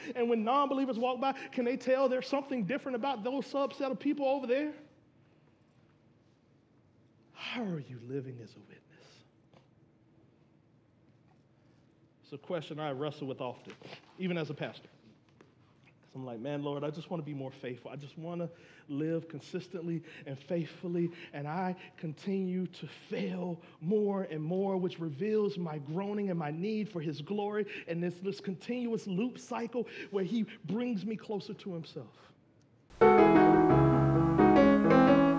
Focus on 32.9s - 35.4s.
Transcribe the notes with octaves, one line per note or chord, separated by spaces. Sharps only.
G#3 F#4 A4
E4 G#4
E3
D#4 F#4
E3
D#4 F#4
C#2 E4 G#4
C#2
E3
G#3 D#4 F#4
C#4
G#3
E3
C4
E3 C#4